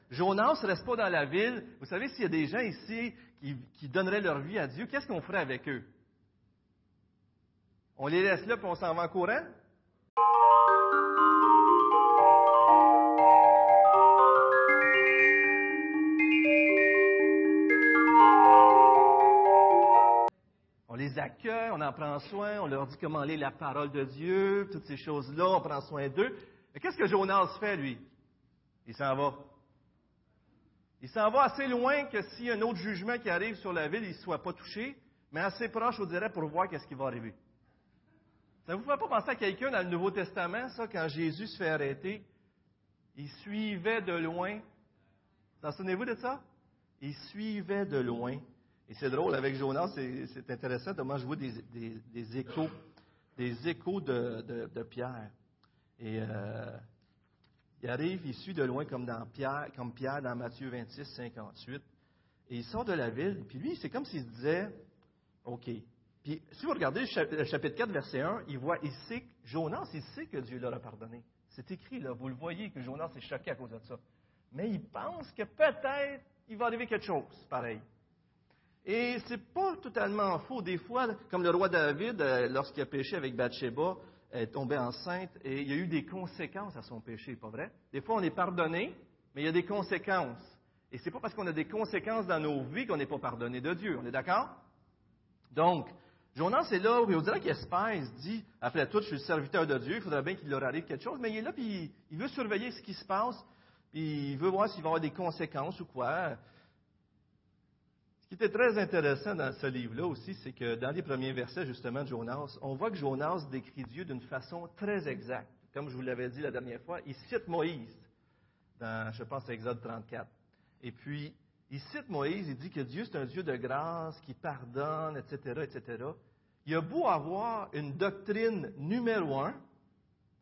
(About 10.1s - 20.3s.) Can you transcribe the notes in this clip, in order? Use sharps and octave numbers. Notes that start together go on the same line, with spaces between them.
A#4 G#5 C6
A#5 D6
D5
C6 D#6
G4 D#6 G6
D4 D6 F6
D#4 C6 D#6
C6
G#4 A#5 D6
F4 C6
D6
A#4 G#5 C6
G#5
D5 G5 A#5
D5 D6
C6
A#5
D#4 F5 G#5
F5 G#5
A#4
D5 G5 A#5
F5 G#5
D5 G5
F5
D5 G5
D#6
G4 A#5 D6
C5 C6 D#6
D6 F6
C5
F6 G#6
D4 G#6 C7
A#6 D7
G4 D7 F7
C7 D#7
D4 A#6 D7
D4
D#4
D#4
D#4 C7 D#7
D7 F7
D5 C7 D#7
D7
G4 C7
A#6 D7
G4
D#4
D#4
A#4 G#6 C7
G#6 C7
D#4 D6 F6
A#5 D6
G#4 G#5 C6
G5 A#5
C5 G5 A#5
D6
G#5 C6
G4 G5 A#5
G4 F5 G#5
G4 F5 G#5
D5 G5 A#5
F4 G#5
A#5
A#4 F5 G#5